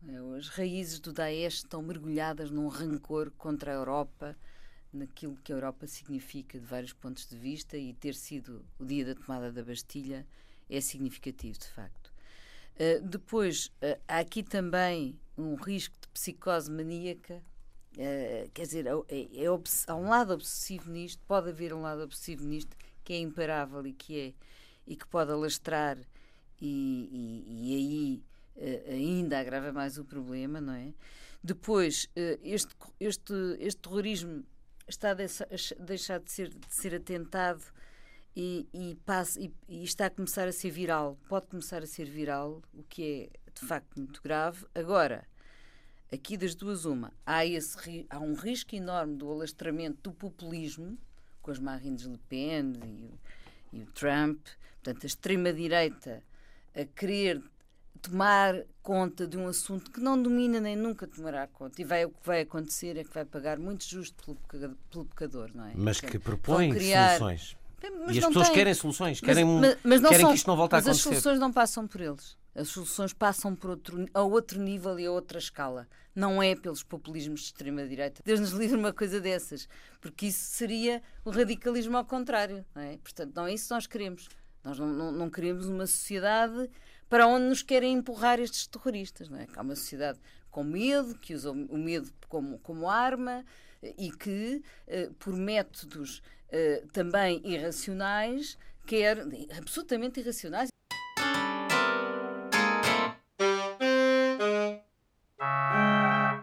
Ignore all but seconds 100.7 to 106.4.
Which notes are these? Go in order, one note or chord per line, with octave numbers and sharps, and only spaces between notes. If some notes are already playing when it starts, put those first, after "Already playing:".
B5
C#4 D4 A4
G3
B3 C4 A#4 D5 E5
G#3 A#3 D#4 G#4 A4 C#5
A#2 G3 A3 A#3 C4 A4
G3
C4
G#3
C#3 E5
G#3 G5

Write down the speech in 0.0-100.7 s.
As raízes do Daesh estão mergulhadas num rancor contra a Europa, naquilo que a Europa significa de vários pontos de vista e ter sido o dia da tomada da Bastilha é significativo, de facto. Uh, depois, uh, há aqui também um risco de psicose maníaca, uh, quer dizer, é, é, é há um lado obsessivo nisto, pode haver um lado obsessivo nisto que é imparável e que é e que pode alastrar e, e, e aí ainda agrava mais o problema, não é? Depois, este, este, este terrorismo está a deixar de ser, de ser atentado e, e, passa, e, e, está a começar a ser viral. Pode começar a ser viral, o que é de facto muito grave. Agora, aqui das duas, uma, há, esse, há um risco enorme do alastramento do populismo, com as Marines Le Pen e e o Trump, portanto, a extrema-direita a querer tomar conta de um assunto que não domina nem nunca tomará conta. E vai, o que vai acontecer é que vai pagar muito justo pelo pecador, pelo pecador não é? Mas que propõe criar... soluções. Mas e as pessoas tem. querem soluções, querem, mas, mas querem são, que isto não volte a acontecer. Mas as soluções não passam por eles. As soluções passam por outro, a outro nível e a outra escala. Não é pelos populismos de extrema-direita. Deus nos livre uma coisa dessas. Porque isso seria o radicalismo ao contrário. Não é? Portanto, não é isso que nós queremos. Nós não, não, não, queremos uma sociedade para onde nos querem empurrar estes terroristas. Não é? Há uma sociedade com medo, que usa o medo como, como arma e que, eh, por métodos eh, também irracionais, quer absolutamente irracionais.